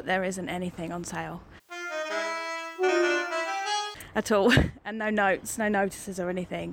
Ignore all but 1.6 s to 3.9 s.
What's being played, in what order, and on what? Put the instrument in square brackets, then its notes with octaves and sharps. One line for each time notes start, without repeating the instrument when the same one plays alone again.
[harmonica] F4
D#4
D#4
G#3 E4
[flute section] F#4
[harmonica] D4
[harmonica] D#4 [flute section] F4
[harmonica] D4
E4
G4
G#4